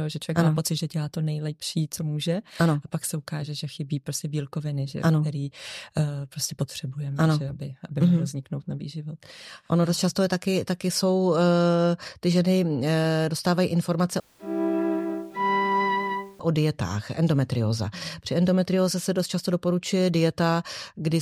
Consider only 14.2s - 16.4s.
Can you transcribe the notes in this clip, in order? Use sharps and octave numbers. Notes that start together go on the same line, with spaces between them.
G3 E4
G3 B5